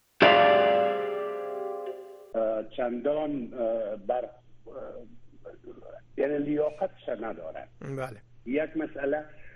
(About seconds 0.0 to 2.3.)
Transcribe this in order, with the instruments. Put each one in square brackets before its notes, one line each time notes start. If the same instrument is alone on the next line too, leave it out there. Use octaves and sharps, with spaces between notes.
[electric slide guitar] G4 G#4 C5 D5 E5 F5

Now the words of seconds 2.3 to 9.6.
چندان بر یعنی لیاقتش نداره بله. یک مسئله